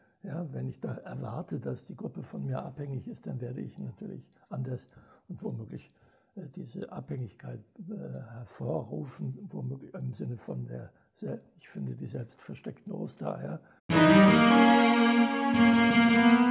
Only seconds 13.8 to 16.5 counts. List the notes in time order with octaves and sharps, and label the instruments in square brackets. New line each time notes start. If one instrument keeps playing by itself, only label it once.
[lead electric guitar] E3 [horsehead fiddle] D#4
[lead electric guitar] G3
A#3
[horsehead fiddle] C#4
C#4
[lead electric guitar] A#3
A#3
A#3
[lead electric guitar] A#3 [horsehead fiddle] B3